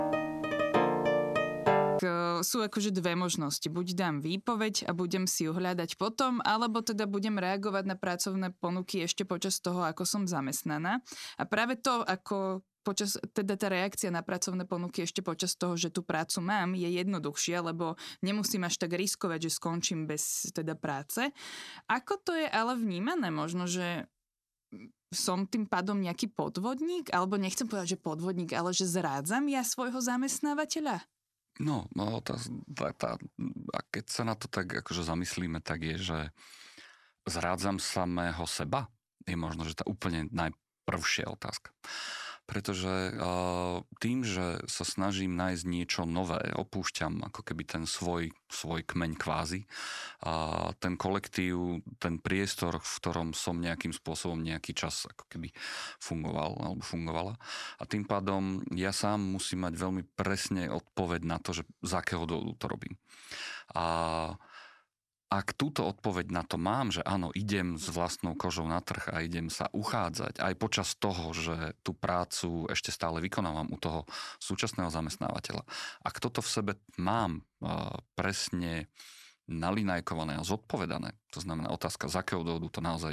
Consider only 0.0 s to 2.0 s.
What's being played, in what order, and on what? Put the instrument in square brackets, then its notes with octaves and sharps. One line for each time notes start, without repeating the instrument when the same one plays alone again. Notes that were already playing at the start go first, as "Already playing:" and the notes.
Already playing: [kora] D#3 A#3 D4
D#5
D#5
D5
D#5
D3 F3 A#3 D#5
D5
D#5
D3 G3 D4 F5